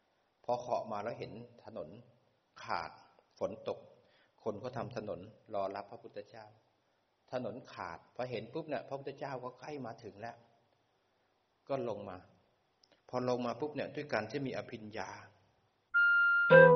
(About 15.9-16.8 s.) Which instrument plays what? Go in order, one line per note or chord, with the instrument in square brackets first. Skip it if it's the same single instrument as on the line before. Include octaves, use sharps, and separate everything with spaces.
[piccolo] F6
[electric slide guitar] E2 B4 [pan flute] C5